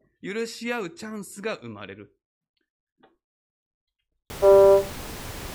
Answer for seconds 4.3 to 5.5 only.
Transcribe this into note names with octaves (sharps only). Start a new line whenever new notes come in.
G3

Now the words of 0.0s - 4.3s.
許し合うチャンスが生まれる。